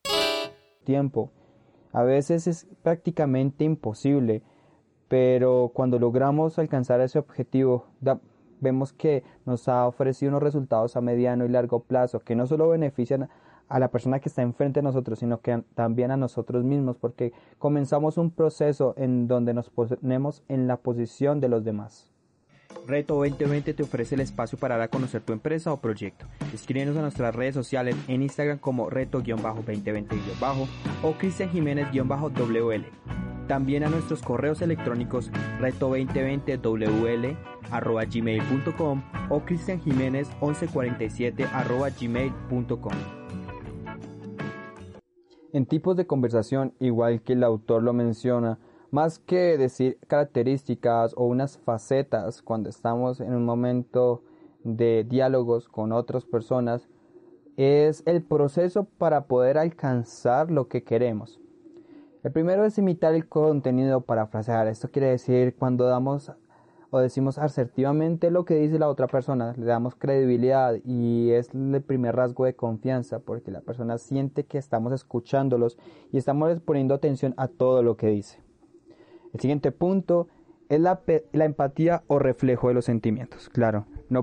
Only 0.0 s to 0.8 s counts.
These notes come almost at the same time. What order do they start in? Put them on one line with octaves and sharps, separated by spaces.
C#5 G#4 E4 D4 G4